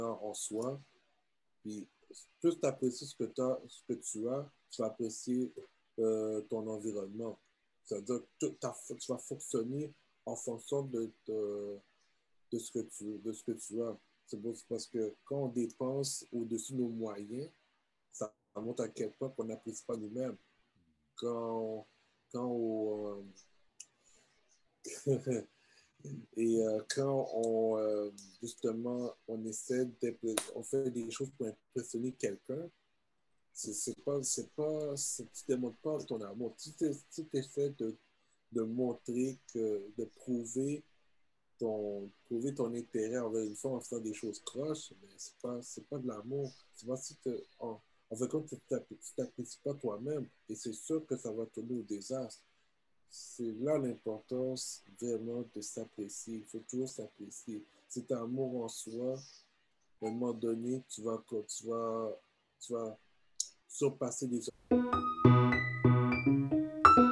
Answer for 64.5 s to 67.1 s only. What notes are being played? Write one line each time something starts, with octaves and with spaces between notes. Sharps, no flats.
B3
D#6
B2
B6
B2
D7
C#3
D#4
E6
B3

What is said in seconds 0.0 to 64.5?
a en soi. Puis, plus tu apprécies ce que, tu as, tu vas apprécier euh, ton environnement. C'est-à-dire que tu vas fonctionner en fonction de, ce, que tu, de ce as. C'est parce que quand on dépense au-dessus de nos moyens, ça montre à quel point on n'apprécie pas nous-mêmes. Quand, euh, et euh, quand on euh, justement on essaie on fait des choses pour impressionner quelqu'un, c'est pas, c'est pas, tu démontres pas ton amour. Si tu essaies de, de montrer de prouver ton, prouver ton intérêt en faisant des choses croches, mais c'est pas, pas de l'amour. Tu vois, si en, en fait, quand tu t'apprécies pas toi-même, et c'est sûr que ça va tourner au désastre. C'est là l'importance vraiment de s'apprécier. Il faut toujours s'apprécier. C'est un amour en soi. À un moment donné, tu vas, tu vas, tu vas surpasser des